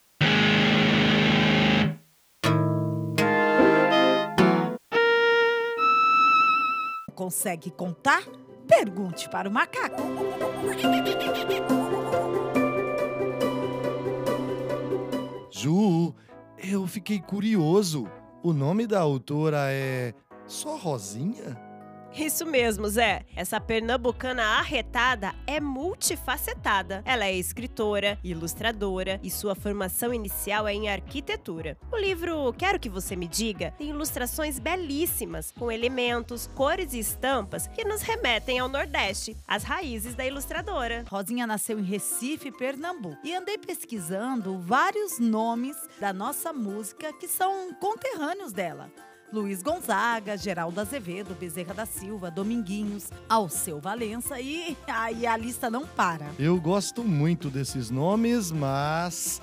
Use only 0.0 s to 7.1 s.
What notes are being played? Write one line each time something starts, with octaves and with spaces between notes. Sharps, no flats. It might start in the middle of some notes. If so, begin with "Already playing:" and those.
D#2 G#3
A2 D#3 E4
D#3 G#3 F4 F5 A5
C4 E4 G4
D#5
E3 F#3 A3 B3 F4
A#4
E6